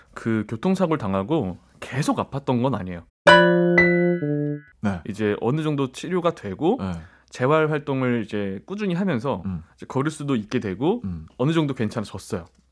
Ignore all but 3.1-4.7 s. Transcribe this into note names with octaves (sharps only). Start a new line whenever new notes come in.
F3 D5 B5 F#6 G#6
B6
D3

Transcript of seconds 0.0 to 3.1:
그 교통사고를 당하고 계속 아팠던 건 아니에요.